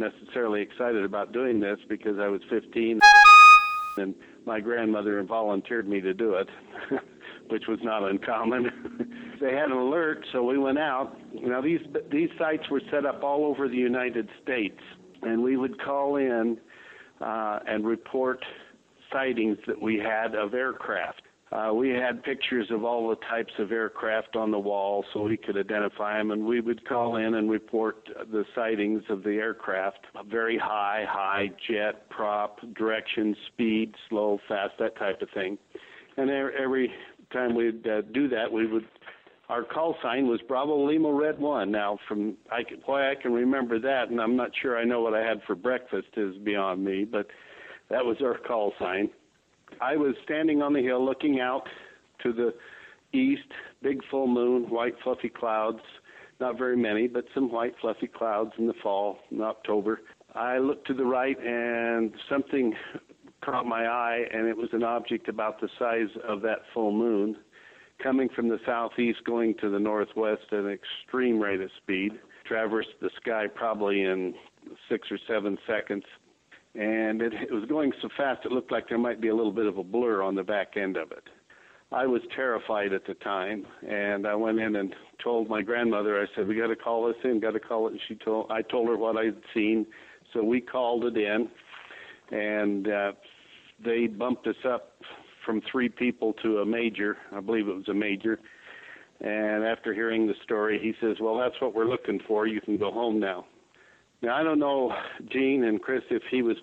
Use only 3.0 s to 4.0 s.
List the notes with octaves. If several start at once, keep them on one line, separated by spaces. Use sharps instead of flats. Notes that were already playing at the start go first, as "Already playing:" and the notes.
G#5
G#5
D#6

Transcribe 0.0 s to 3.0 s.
necessarily excited about doing this because I was 15,